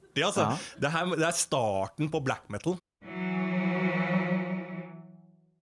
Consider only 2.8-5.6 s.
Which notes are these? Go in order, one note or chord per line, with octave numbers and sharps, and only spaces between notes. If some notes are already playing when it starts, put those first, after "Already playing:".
E3 F#3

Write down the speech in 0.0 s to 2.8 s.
borti. Altså. Ja. Det, her, det er starten på black metal.